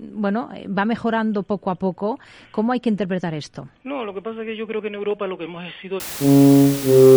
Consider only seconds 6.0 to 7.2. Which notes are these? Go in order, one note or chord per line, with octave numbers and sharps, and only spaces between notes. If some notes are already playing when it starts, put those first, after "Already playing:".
C#3
C3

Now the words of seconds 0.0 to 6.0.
bueno, va mejorando poco a poco. ¿Cómo hay que interpretar esto? No, lo que pasa es que yo creo que en Europa lo que hemos sido